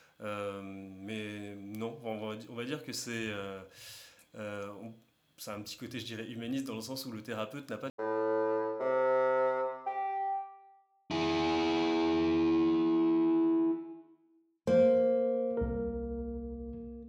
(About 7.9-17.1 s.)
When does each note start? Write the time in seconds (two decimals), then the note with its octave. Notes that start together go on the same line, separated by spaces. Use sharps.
7.98 A2
8.80 C3
9.86 G4
11.11 E4 G#4
14.67 A#3 C5
15.57 C2 A#4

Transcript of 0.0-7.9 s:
Euh, mais non, on va, dire que c'est c'est un petit côté, je dirais, humaniste dans le sens où le thérapeute n'a pas